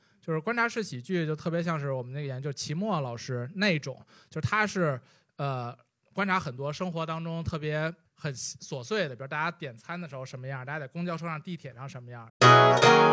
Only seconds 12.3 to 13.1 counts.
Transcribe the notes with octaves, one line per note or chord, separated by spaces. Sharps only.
B2 F#3 C#4 E4 G#4
A#4
D#3 F#3 A#3 C#4 G#4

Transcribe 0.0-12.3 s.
就是观察式喜剧就特别像是我们那个研究齐墨老师那种，就是他是呃观察很多生活当中特别。很琐碎的，比如大家点餐的时候什么样，大家在公交车上、地铁上什么样。